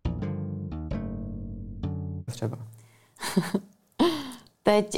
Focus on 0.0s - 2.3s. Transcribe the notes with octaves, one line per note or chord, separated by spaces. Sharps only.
A#1 E2
G2 D3 D#3 F3
D#2
F#1 G#2 A3
F#2 D3